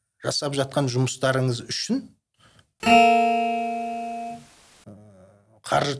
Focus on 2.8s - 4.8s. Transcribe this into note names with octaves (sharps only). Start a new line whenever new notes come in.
A#3 A4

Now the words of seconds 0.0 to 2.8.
жасап жатқан жұмыстарыңыз үшін